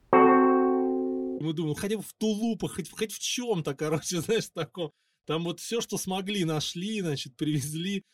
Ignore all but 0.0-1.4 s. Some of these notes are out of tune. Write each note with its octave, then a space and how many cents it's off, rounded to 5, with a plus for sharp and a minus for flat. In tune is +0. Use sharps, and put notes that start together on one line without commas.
C4 +0 F#4 +0 A4 +0